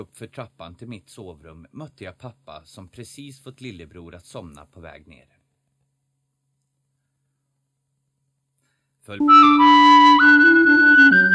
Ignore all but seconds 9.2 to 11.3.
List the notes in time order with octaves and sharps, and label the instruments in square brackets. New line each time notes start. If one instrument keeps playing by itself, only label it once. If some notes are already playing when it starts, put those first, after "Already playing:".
Already playing: [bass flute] D4
[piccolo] E6
D6
B5
[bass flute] D4 [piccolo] F#6
[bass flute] E4
[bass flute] D4 [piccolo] F#6
[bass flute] E4
D4
C#4
[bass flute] F#3 [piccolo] G6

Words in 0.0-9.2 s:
upp för trappan till mitt sovrum mötte jag pappa som precis fått lillebror att somna på väg ner. Följ